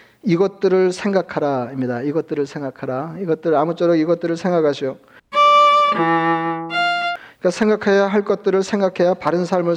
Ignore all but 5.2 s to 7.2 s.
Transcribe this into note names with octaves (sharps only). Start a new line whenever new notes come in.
D5
E3
F5